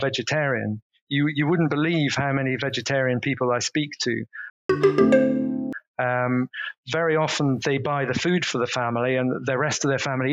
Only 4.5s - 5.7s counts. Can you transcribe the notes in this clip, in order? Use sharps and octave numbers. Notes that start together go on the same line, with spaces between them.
D3 F#4
G4
A3 C4 E4 G4
C5